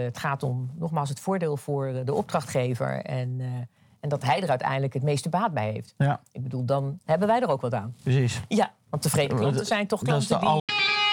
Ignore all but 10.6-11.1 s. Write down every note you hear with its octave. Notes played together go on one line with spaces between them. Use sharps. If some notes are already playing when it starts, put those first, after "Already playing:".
G#4
G4
G#4